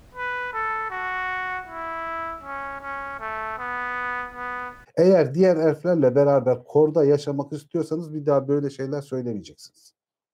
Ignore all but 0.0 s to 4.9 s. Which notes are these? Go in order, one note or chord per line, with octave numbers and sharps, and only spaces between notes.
B4
A4
F#4
E4
C#4
C#4
A3
B3
B3